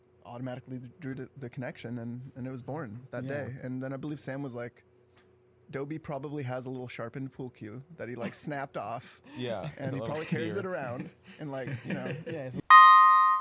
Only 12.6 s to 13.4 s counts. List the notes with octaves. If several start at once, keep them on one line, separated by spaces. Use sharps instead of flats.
C6 D#6 A#6